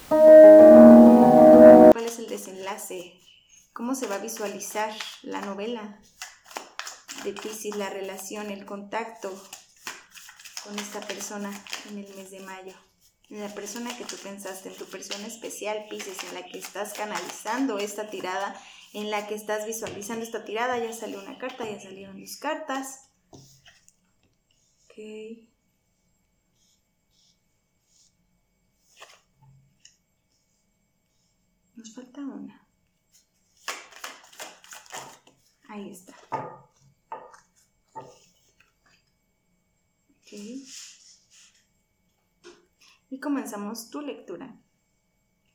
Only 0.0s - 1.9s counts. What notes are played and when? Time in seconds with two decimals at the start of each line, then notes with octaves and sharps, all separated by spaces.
0.11 D#4
0.27 B4
0.43 G#3
0.59 A#2
0.74 B3
0.90 B4
1.06 F#3
1.21 D#3
1.37 A#3
1.53 B2
1.69 F#3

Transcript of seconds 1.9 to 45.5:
cuál es el desenlace, cómo se va a visualizar la novela de Pisces, la relación, el contacto con esta persona en el mes de mayo. En la persona que tú pensaste, en tu persona especial, Pisces, en la que estás canalizando esta tirada, en la que estás visualizando esta tirada. Ya salió una carta, ya salieron dos cartas. Ok. Nos falta una. Ahí está. Ok. Y comenzamos tu lectura.